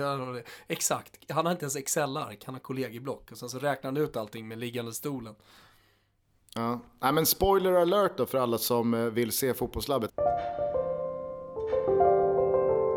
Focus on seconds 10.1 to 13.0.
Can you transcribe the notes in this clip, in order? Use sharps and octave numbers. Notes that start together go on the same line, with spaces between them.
D5
F5
D5
C5
A4
C5
G4
F5
D5
D5
C5
C5
A4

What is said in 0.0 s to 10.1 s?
Han. Exakt. Han har inte ens Excel-ark, han har kollegieblock. Och sen så räknar han ut allting med liggande stolen. Ja. Nej, men spoiler alert då för alla som eh, vill se fotbollslabbet.